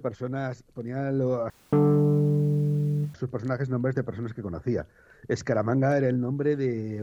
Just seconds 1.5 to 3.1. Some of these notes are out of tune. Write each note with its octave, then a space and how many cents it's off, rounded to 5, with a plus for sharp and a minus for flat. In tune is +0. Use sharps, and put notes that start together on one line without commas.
D3 +0 G3 -30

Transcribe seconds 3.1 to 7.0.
sus personajes nombres de personas que conocía. Escaramanga era el nombre de